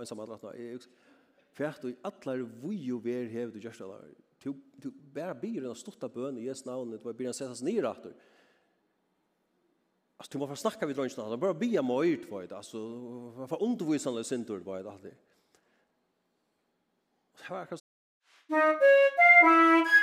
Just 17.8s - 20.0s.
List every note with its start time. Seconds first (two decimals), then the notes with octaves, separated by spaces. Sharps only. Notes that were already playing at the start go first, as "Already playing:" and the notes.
18.49 D#4
18.79 C#5
19.17 F5
19.42 E4
19.85 G#6